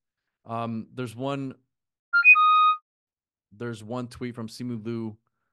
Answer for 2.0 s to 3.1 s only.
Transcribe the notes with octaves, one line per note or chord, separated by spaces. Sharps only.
F6
D#7
D#6